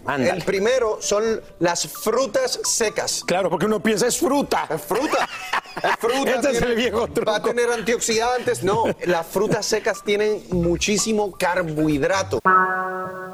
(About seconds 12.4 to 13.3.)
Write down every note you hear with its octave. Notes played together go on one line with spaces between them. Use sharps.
F#3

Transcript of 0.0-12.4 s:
Ándale. El primero son las frutas secas. Claro, porque uno piensa es fruta. Es fruta. Fruta. Este es el viejo truco. Va a tener antioxidantes. No, las frutas secas tienen muchísimo carbohidrato.